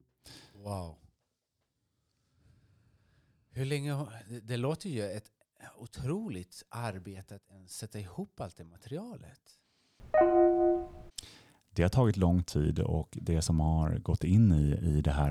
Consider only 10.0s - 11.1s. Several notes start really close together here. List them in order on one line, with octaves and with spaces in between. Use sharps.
D#5 F#5 F4